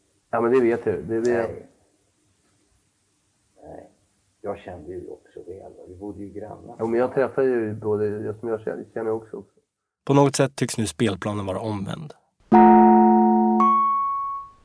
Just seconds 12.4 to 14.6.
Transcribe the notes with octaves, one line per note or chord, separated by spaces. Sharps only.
A3 F4 F#5 A#5
C#6